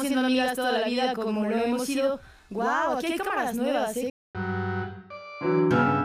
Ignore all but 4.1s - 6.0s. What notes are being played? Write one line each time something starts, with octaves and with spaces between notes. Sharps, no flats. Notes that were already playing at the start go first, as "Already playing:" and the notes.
G2 F#3
D5
D3 E3 F#3
G2 C#3 B3 E5 G#5 F6 G6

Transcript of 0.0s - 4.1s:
siendo amigas toda la vida como lo hemos sido. ¡Wow! Aquí hay cámaras nuevas, ¿eh?